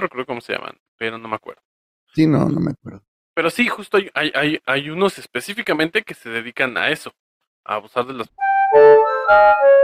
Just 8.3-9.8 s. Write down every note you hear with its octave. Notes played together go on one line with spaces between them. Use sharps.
G5
A4 D5 A5
C5 E6
D#5 G#5 F6
C#5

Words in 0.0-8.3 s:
recordar cómo se llaman, pero no me acuerdo. Sí, no, no me acuerdo. Pero sí, justo hay, hay, hay, hay unos específicamente que se dedican a eso, a abusar de las